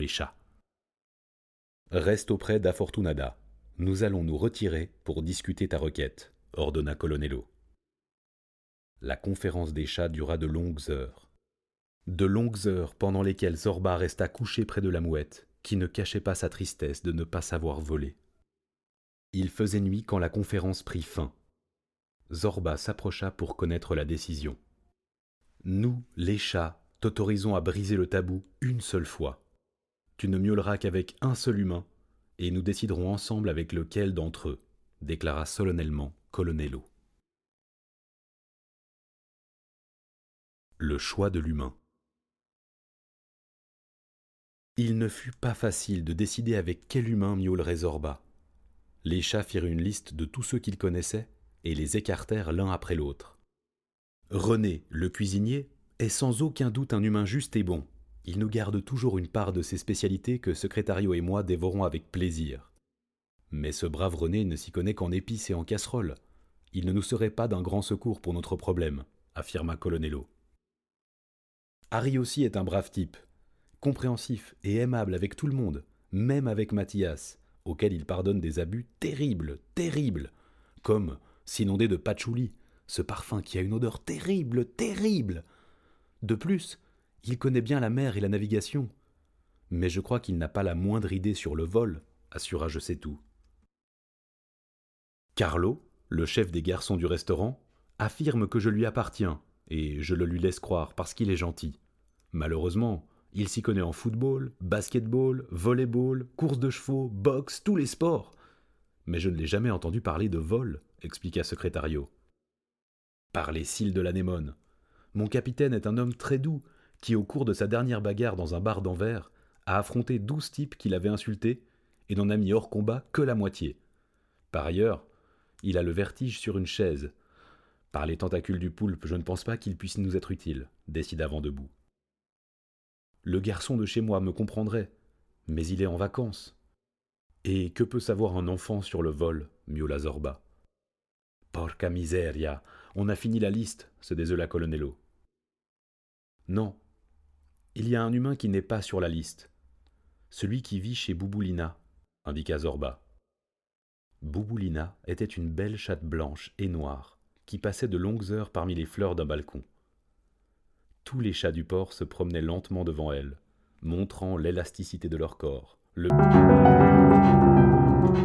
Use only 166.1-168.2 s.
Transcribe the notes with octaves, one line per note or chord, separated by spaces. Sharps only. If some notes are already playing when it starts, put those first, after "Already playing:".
Already playing: D2
G3
F#2
B3
C#3 F#5
G3
F#2
G3
C#2
C#2
B2 G5
G3
C#2
F#3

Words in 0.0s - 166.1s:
les chats. Reste auprès d'Afortunada. Nous allons nous retirer pour discuter ta requête, ordonna Colonello. La conférence des chats dura de longues heures. De longues heures pendant lesquelles Zorba resta couché près de la mouette, qui ne cachait pas sa tristesse de ne pas savoir voler. Il faisait nuit quand la conférence prit fin. Zorba s'approcha pour connaître la décision. Nous, les chats, t'autorisons à briser le tabou une seule fois. Tu ne miauleras qu'avec un seul humain, et nous déciderons ensemble avec lequel d'entre eux, déclara solennellement Colonello. Le choix de l'humain. Il ne fut pas facile de décider avec quel humain miaulerait Zorba. Les chats firent une liste de tous ceux qu'ils connaissaient et les écartèrent l'un après l'autre. René, le cuisinier, est sans aucun doute un humain juste et bon, il nous garde toujours une part de ses spécialités que Secrétario et moi dévorons avec plaisir. Mais ce brave René ne s'y connaît qu'en épices et en casseroles. Il ne nous serait pas d'un grand secours pour notre problème, affirma Colonello. Harry aussi est un brave type, compréhensif et aimable avec tout le monde, même avec Mathias, auquel il pardonne des abus terribles, terribles, comme s'inonder de patchouli, ce parfum qui a une odeur terrible, terrible. De plus, il connaît bien la mer et la navigation. Mais je crois qu'il n'a pas la moindre idée sur le vol, assura Je sais tout. Carlo, le chef des garçons du restaurant, affirme que je lui appartiens, et je le lui laisse croire parce qu'il est gentil. Malheureusement, il s'y connaît en football, basketball, volleyball, course de chevaux, boxe, tous les sports. Mais je ne l'ai jamais entendu parler de vol, expliqua Secrétario. Par les cils de l'anémone. Mon capitaine est un homme très doux, qui, au cours de sa dernière bagarre dans un bar d'Anvers, a affronté douze types qu'il avait insultés et n'en a mis hors combat que la moitié. Par ailleurs, il a le vertige sur une chaise. Par les tentacules du poulpe, je ne pense pas qu'il puisse nous être utile, décida debout. Le garçon de chez moi me comprendrait, mais il est en vacances. Et que peut savoir un enfant sur le vol miaula Zorba? Porca miseria, on a fini la liste, se désola Colonello. Non, il y a un humain qui n'est pas sur la liste. Celui qui vit chez Bouboulina, indiqua Zorba. Bouboulina était une belle chatte blanche et noire qui passait de longues heures parmi les fleurs d'un balcon. Tous les chats du port se promenaient lentement devant elle, montrant l'élasticité de leur corps, le